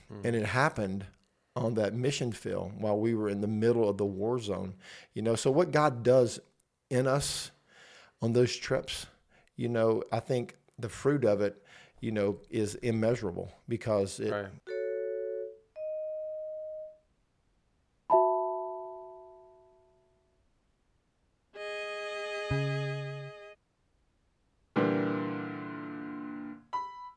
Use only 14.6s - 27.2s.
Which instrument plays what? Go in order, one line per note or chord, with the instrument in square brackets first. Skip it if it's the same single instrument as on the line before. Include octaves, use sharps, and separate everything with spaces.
[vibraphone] F#4 A4 C#5
D#5
[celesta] F#4 E5 A5 B5
[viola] G#4 D#5
[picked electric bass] C#3
[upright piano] A#2 D3 E3 G3 A#3
B5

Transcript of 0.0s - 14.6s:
Mm. And it happened on that mission field while we were in the middle of the war zone. You know, so what God does in us on those trips, you know, I think the fruit of it, you know, is immeasurable because it right.